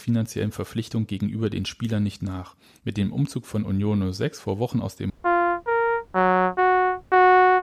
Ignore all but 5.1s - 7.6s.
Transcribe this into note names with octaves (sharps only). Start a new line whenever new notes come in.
F4
A#4
F#3
F#4
F#4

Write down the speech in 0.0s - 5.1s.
finanziellen Verpflichtungen gegenüber den Spielern nicht nach. Mit dem Umzug von Union 06 vor Wochen aus dem